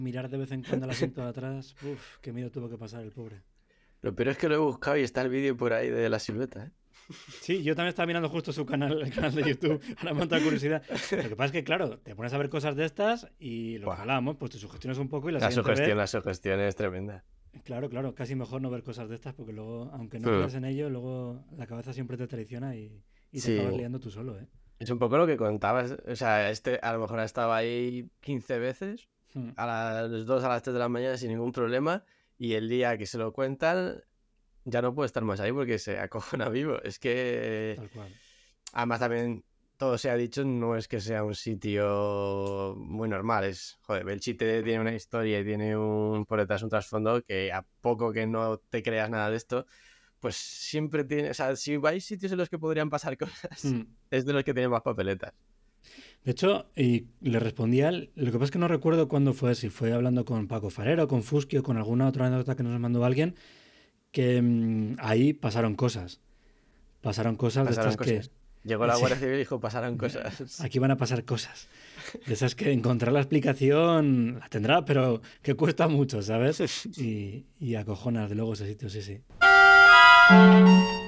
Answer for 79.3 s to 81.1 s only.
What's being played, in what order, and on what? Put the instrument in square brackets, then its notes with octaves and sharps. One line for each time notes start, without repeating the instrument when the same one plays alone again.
[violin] G4 [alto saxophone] F5
[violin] B5 G#6 [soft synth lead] D#6
[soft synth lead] F#3 [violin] A3
[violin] A#5